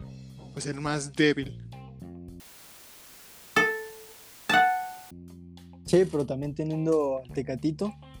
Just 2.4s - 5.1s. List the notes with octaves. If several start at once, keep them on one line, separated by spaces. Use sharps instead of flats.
A4
F#5 A5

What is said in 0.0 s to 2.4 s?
pues el más débil.